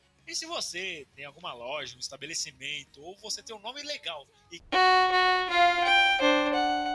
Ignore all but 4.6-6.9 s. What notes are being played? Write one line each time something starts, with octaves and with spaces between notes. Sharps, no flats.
F#4
F#4
F4 F5
G5
D4 C5
F#5